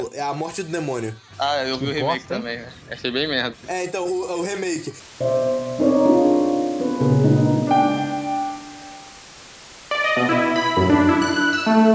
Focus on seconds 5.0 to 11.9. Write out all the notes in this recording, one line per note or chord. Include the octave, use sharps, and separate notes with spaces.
B2 C5 D5 E5
C4 D#4 A#4 C#5 D5
D4 F4 G#4
B3 C#4 B4
A#2 C#3 B3 G#4 A#4
G#3 D4 D#4 D#5
D4 G5
D5
D#5
B2
E4
B5
F#2
D4
E4
F#6
E6
A3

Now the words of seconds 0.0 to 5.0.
o- É a morte do demônio. Ah, eu vi o remake hein? também. Achei bem merda. É, então, o, o remake.